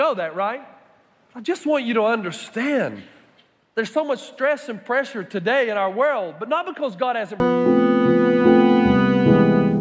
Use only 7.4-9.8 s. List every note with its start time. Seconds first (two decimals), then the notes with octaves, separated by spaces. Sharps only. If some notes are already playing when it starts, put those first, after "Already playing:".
Already playing: F3 B3
7.65 A3 C4 F4
8.05 F3
8.45 A3 C4 F4
8.85 C2
9.25 C3 E3 G#3 C4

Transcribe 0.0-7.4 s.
know that, right? I just want you to understand there's so much stress and pressure today in our world, but not because God hasn't